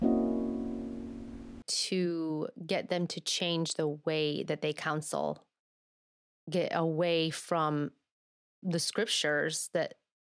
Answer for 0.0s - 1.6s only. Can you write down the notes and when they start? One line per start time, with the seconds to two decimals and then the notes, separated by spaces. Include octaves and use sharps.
0.02 A#3 C4 C#4 E4 F#4 D#5